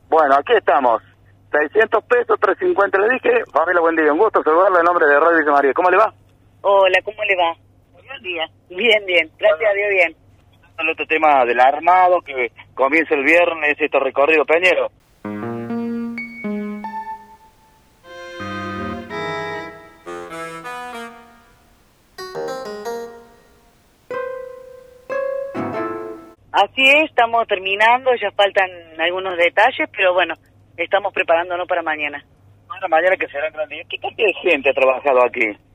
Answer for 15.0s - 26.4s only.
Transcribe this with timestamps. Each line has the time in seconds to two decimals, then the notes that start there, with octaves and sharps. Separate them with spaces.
15.25 G#2
15.42 A#2
15.70 A#3
16.18 C#7
16.44 G#3
16.84 A5
18.06 F4 C5
18.40 G2 D#4
18.72 D#2
19.10 G2 D#3 E3 E4 G#4 A#5
20.05 F2
20.30 E3
20.64 B3
20.92 A#3
22.19 F#4
22.35 D#2
22.48 C4
22.65 G#3
22.85 A#3
24.11 B4 C5
25.10 C5 C#5
25.55 G#2 C#3 G3 B3 E4 F#4
25.73 E4 F4 A4 E5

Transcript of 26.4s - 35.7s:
Así es, estamos terminando, ya faltan algunos detalles, pero bueno, estamos preparándonos para mañana. Una mañana que será grande. ¿Qué cantidad de gente ha trabajado aquí?